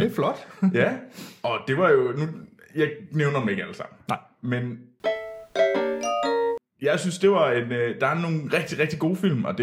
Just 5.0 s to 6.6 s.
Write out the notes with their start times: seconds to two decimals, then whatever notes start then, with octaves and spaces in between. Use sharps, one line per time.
5.04 A4 E5
5.56 G4 C#5 E5 F5
5.74 A#3 D4
6.01 D5 F5 D#6
6.23 C#4 A#4 A#5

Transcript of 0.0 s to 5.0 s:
Det er flot. Ja, og det var jo, nu, jeg nævner dem ikke alle sammen. Nej. Men